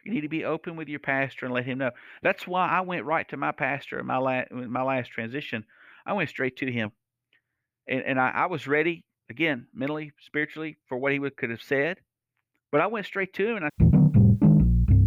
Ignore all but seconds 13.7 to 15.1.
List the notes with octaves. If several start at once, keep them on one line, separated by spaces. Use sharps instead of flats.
G#1 D#2 A#2 E3
D3 D#3 F#3 B3
F1 A2 C3 G3
D#3 G#3 D4
A#1
C2 G2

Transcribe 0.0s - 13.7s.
You need to be open with your pastor and let him know. That's why I went right to my pastor in my last, my last transition. I went straight to him. And, and I, I was ready, again, mentally, spiritually, for what he would, could have said. But I went straight to him and I